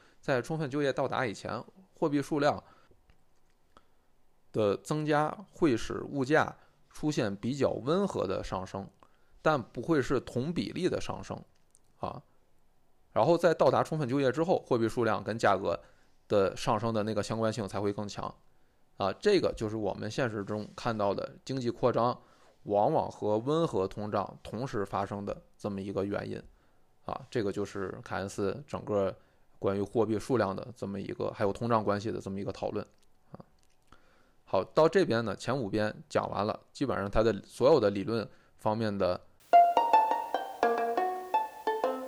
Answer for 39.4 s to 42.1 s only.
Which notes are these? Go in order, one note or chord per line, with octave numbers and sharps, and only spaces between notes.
F5
A#5
A5
A#5
G5
A#3
A#3
F#4
A5
A4
C4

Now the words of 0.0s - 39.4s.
在充分就业到达以前，货币数量的增加会使物价出现比较温和的上升，但不会是同比例的上升啊。然后在到达充分就业之后，货币数量跟价格的上升的那个相关性才会更强啊。这个就是我们现实中看到的经济扩张。往往和温和通胀同时发生的这么一个原因，啊，这个就是凯恩斯整个关于货币数量的这么一个还有通胀关系的这么一个讨论，啊，好，到这边呢，前五边讲完了，基本上他的所有的理论方面的